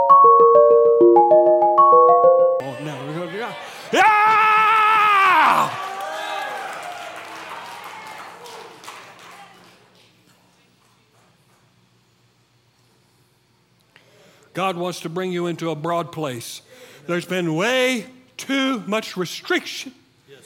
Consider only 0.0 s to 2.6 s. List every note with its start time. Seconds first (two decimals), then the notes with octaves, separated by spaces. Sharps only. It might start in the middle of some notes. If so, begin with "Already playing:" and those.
Already playing: C#5 F5 A#5
0.10 C#6
0.24 A#4
0.40 A#4
0.55 D5
0.71 A#4
0.85 A#4
1.01 F4
1.16 G#5
1.31 D#5
1.46 D#5
1.62 G#5
1.78 C#6
1.92 B4
2.09 F5
2.24 C5
2.39 C5